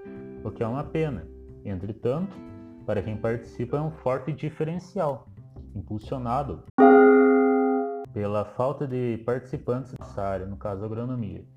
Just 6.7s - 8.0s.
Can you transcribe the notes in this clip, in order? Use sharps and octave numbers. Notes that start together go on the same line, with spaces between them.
C4 G#4 F5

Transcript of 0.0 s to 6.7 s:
o que é uma pena. Entretanto, para quem participa é um forte diferencial, impulsionado